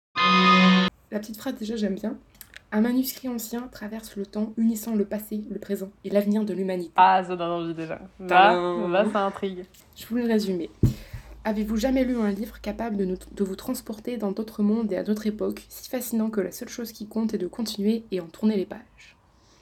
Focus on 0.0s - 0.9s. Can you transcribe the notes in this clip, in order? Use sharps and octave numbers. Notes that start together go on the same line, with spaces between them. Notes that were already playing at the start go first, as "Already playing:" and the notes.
F#3 F4 B4 C#5 C6 D#6 A#6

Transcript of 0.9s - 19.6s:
la petite phrase, déjà, j'aime bien. Un manuscrit ancien traverse le temps, unissant le passé, le présent et l'avenir de l'humanité. Ah, ça donne envie déjà. Là, là ça intrigue. Je vous le résumer. Avez-vous jamais lu un livre capable de, vous transporter dans d'autres mondes et à d'autres époques, si fascinant que la seule chose qui compte est de continuer et en tourner les pages?